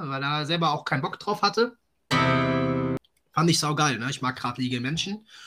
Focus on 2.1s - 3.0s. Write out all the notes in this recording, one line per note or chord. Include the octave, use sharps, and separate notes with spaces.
E2 C3 E4 D#5 B5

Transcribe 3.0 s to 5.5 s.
Fand ich saugeil, ne? Ich mag geradlinige Menschen.